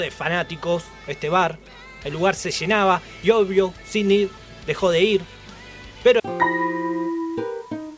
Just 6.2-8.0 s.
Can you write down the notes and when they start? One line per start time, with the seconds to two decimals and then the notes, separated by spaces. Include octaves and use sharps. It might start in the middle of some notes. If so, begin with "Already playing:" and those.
6.24 F3 G4
6.40 E4 B5 A#6
7.37 G4 A#4 B4
7.71 D#4